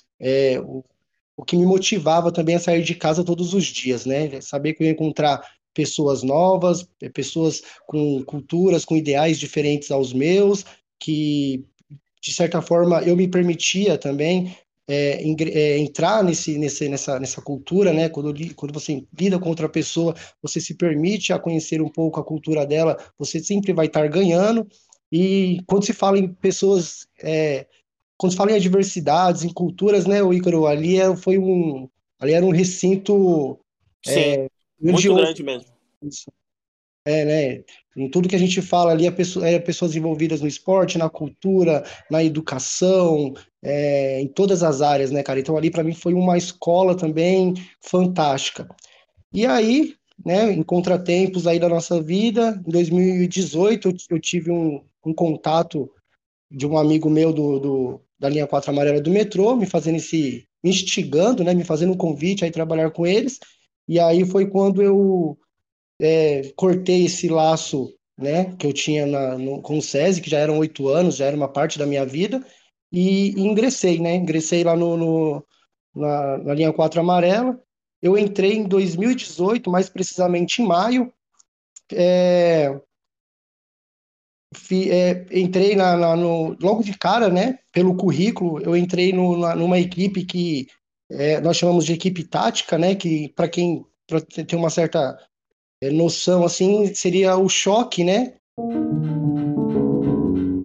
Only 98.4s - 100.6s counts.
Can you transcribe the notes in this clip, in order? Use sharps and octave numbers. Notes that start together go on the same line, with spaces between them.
A#3
D#4
D#3
D4
D3
D3
A3
C#2
E3
D2
F#2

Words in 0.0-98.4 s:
é, o, o que me motivava também a sair de casa todos os dias, né, saber que eu ia encontrar pessoas novas, é, pessoas com culturas, com ideais diferentes aos meus, que de certa forma eu me permitia também é, é, entrar nesse, nesse, nessa, nessa cultura, né? Quando, quando você lida com outra pessoa, você se permite a conhecer um pouco a cultura dela, você sempre vai estar ganhando. E quando se fala em pessoas, é, quando se fala em adversidades, em culturas, né, o Ícaro, ali era, foi um, ali era um recinto Sim. É, muito grande mesmo. Isso. É, né? Em tudo que a gente fala ali, é, pessoa, é pessoas envolvidas no esporte, na cultura, na educação, é, em todas as áreas, né, cara? Então ali para mim foi uma escola também fantástica. E aí, né, em contratempos aí da nossa vida, em 2018 eu, eu tive um, um, contato de um amigo meu do, do, da linha 4 amarela do metrô, me fazendo esse, me instigando, né, me fazendo um convite aí trabalhar com eles. E aí foi quando eu é, cortei esse laço né, que eu tinha na, no, com o SESI, que já eram oito anos, já era uma parte da minha vida, e, e ingressei, né? Ingressei lá no, no na, na, linha 4 amarela. Eu entrei em 2018, mais precisamente em maio. É, fi, é, entrei na, na, no, logo de cara, né? Pelo currículo, eu entrei no, numa equipe que é, nós chamamos de equipe tática, né? Que para quem pra ter uma certa noção assim seria o choque, né?